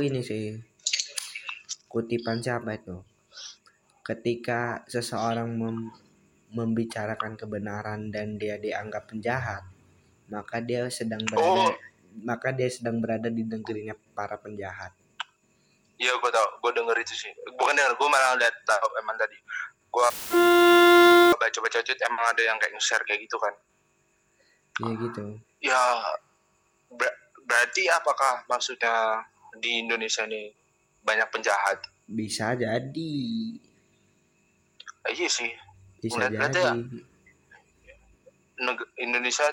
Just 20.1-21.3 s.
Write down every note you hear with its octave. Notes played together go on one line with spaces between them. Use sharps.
F4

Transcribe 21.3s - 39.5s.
baca-baca tweet emang ada yang kayak nge-share kayak gitu kan. iya gitu Ya ber- berarti apakah maksudnya di Indonesia ini banyak penjahat? bisa jadi iya sih. bisa ngeliat jadi ya. Indonesia